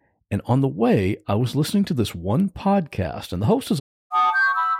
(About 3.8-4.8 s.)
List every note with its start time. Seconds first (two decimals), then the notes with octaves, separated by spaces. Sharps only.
4.12 F#5 A5 D6 D#6
4.33 C#6 G6
4.55 B5 E6